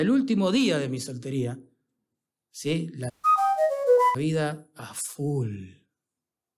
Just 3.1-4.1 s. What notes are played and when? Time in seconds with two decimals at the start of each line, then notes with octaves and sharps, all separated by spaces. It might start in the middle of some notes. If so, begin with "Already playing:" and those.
3.24 D#6
3.37 G5
3.57 D#5
3.70 C#5
3.87 B4
3.99 B5